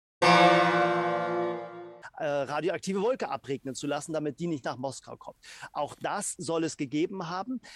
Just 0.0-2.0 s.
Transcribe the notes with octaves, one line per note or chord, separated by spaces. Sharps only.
A#2 E3 F3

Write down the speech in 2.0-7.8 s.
äh, radioaktive Wolke abregnen zu lassen, damit die nicht nach Moskau kommt. Auch das soll es gegeben haben.